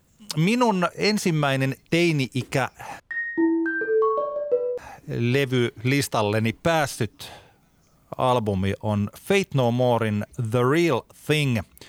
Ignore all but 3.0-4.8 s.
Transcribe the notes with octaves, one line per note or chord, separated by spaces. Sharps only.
A#6
E4
G6
A4
C#6
D5
D5
B4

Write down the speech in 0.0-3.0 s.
Minun ensimmäinen teini-ikä